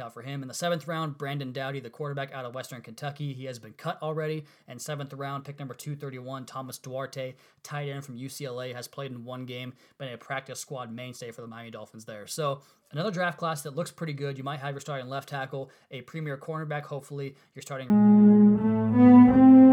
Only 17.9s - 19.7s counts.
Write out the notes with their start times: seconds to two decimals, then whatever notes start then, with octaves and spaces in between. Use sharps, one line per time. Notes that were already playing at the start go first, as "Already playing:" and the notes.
Already playing: A#2 G#3
18.58 A2 A3
18.95 B3
19.32 A2 C4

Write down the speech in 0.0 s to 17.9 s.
out for him. In the seventh round, Brandon Doughty, the quarterback out of Western Kentucky. He has been cut already. And seventh round, pick number 231, Thomas Duarte, tight end from UCLA, has played in one game, been a practice squad mainstay for the Miami Dolphins there. So another draft class that looks pretty good. You might have your starting left tackle, a premier cornerback, hopefully, your starting